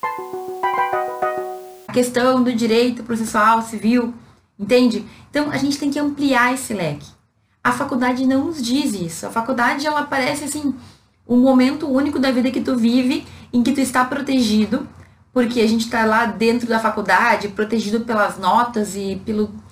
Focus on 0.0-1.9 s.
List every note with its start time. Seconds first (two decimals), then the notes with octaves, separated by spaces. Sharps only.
0.03 B4 A5 C6
0.18 F#4
0.33 F#4
0.48 F#4
0.63 F#4 G5 B5
0.74 C6
0.78 B4 G5 B5
0.93 F#4 D#5 F#5
1.08 B4
1.22 F#4 D#5 F#5
1.38 F#4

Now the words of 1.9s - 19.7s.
questão do direito processual civil, entende? Então a gente tem que ampliar esse leque. A faculdade não nos diz isso. A faculdade ela parece assim um momento único da vida que tu vive em que tu está protegido, porque a gente está lá dentro da faculdade, protegido pelas notas e pelo